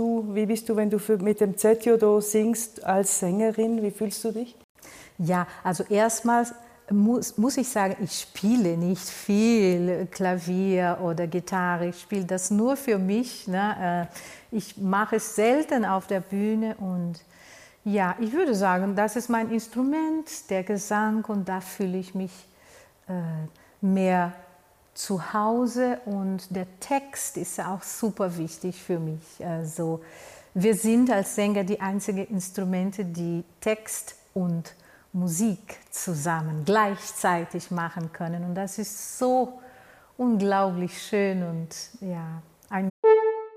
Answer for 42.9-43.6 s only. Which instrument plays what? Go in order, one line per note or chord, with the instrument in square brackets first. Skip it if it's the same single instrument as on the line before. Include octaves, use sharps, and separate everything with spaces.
[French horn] A4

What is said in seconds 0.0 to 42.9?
du, wie bist du, wenn du für, mit dem Zetiodo singst als Sängerin? Wie fühlst du dich? Ja, also erstmals muss, muss ich sagen, ich spiele nicht viel Klavier oder Gitarre. Ich spiele das nur für mich. Ne? Äh, ich mache es selten auf der Bühne und ja, ich würde sagen, das ist mein Instrument, der Gesang und da fühle ich mich äh, mehr zu Hause und der Text ist auch super wichtig für mich. Also wir sind als Sänger die einzigen Instrumente, die Text und Musik zusammen gleichzeitig machen können. Und das ist so unglaublich schön und ja, ein